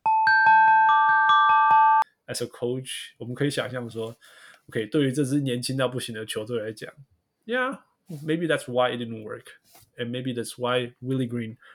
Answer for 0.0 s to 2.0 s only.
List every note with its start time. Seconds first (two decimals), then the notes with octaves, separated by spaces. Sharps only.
0.06 A5
0.27 G6
0.47 A5
0.68 A5
0.89 D6
1.09 G6
1.29 D6
1.49 A5
1.71 A5